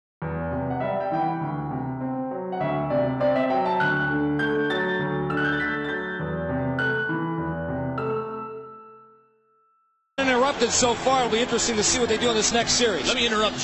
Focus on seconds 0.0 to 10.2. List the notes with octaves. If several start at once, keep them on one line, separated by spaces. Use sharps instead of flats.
E2
C3
F#5
G3 E5
G5
E3 G5
F#5
D2
C3
C4
F#3
F#5
D2 E5
C3 D5
C4 D5
E5
F#3 G5
A5
D2 F#6
D3
A3 G6
F#3 A6
D2
D3 E6
F#6
G6
A6
A3 B6
A6
F#3 G6
E2
C3
A3 F#6
E3
E2
C3
A3 E6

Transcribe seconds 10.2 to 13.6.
interrupted so far. It'll be interesting to see what they do in this next series. Let me interrupt